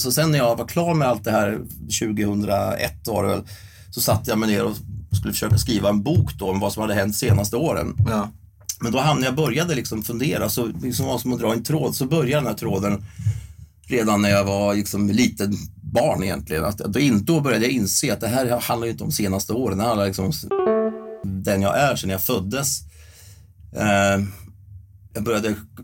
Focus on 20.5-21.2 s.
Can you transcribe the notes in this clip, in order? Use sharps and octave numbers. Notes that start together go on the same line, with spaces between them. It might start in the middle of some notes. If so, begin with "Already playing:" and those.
G4
F#4
A3